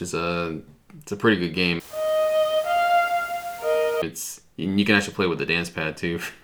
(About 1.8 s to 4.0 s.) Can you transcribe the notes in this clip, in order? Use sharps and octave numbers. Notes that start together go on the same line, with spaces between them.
D#5
F5
A#4 D#5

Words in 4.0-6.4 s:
It's you can actually play with the dance pad too.